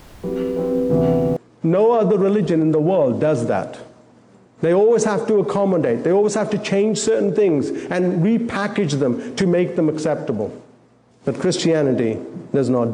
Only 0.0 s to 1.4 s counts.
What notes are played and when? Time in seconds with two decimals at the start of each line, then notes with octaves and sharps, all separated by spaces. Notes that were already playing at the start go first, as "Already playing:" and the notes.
0.23 F#3 C4 E4 G4 B4
0.56 F#3 C4 E4 G4 B4
0.90 D2 C3 E3 B3 F#4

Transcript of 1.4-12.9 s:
No other religion in the world does that. They always have to accommodate. They always have to change certain things and repackage them to make them acceptable. But Christianity does not